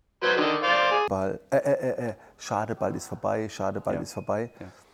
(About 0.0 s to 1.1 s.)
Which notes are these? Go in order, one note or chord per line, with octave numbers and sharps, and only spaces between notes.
F#3 B4 C5
D3 D#3
C5 D5 F5
G#4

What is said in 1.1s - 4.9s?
bald, äh, äh, äh, äh, schade, bald ist vorbei, schade, bald ja. ist vorbei. Ja.